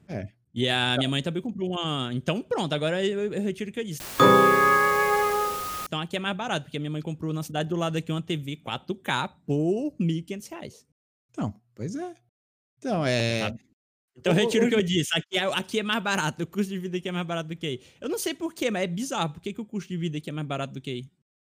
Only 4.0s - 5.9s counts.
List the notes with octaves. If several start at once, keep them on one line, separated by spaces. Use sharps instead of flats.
C3 E3 G3 G#4 C#5 D#6